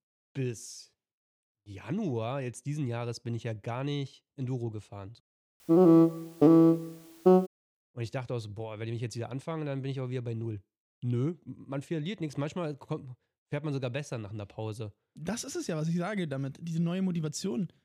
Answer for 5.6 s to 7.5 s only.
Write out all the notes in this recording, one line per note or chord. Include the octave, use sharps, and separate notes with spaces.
E3
F#3
E3
D3
E3
F#3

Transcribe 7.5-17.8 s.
Und ich dachte auch so, boah, wenn ich jetzt wieder anfange, dann bin ich auch wieder bei Null. Nö, man verliert nichts. Manchmal kommt, fährt man sogar besser nach einer Pause. Das ist es ja, was ich sage damit. Diese neue Motivation.